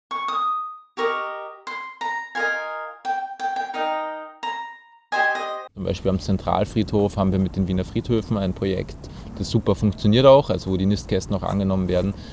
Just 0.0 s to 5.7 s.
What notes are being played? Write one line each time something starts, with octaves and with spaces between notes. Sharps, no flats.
C#6
D#6
G4 A#4 D#5 C#6
C6
A#5
F4 A#4 D#5 G#5
G5
G5
G5
D#4 A#4 D#5 G5
A#5
G4 C5 D#5 G#5
D#5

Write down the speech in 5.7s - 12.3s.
Zum Beispiel am Zentralfriedhof haben wir mit den Wiener Friedhöfen ein Projekt, das super funktioniert auch, also wo die Nistkästen auch angenommen werden.